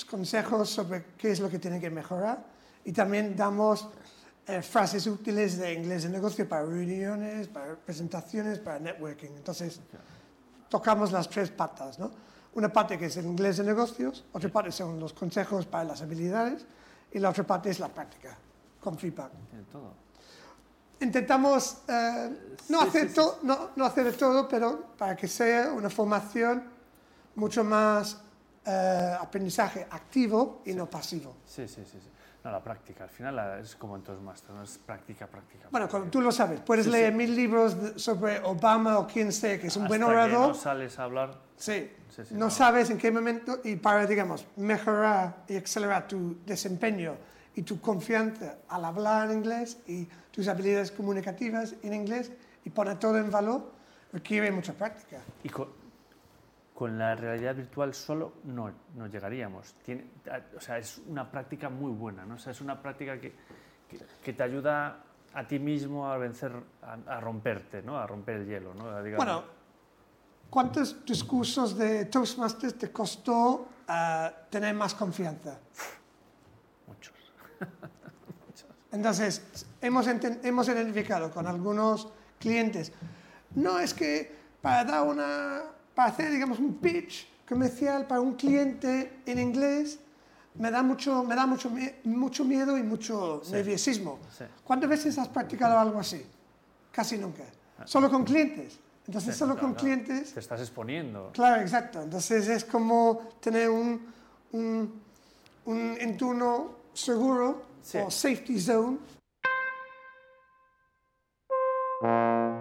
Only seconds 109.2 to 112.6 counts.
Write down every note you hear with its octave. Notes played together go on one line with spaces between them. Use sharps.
C5
C5
A#2